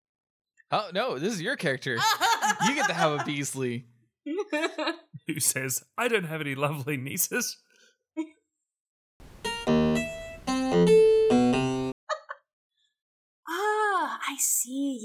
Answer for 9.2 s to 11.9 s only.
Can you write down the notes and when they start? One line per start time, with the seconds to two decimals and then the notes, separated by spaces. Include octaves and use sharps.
9.45 A#4
9.67 D#2
9.96 E5
10.48 C4
10.72 F2
10.87 A4
11.30 B2
11.53 C3